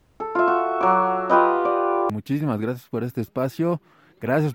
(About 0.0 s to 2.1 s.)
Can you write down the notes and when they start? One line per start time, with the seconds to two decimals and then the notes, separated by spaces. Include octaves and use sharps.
0.20 A4
0.35 F4 E5
0.48 F#4
0.81 F#3 D6
1.30 F4 G4 B4 D#5
1.65 D5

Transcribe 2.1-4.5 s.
muchísimas gracias por este espacio, gracias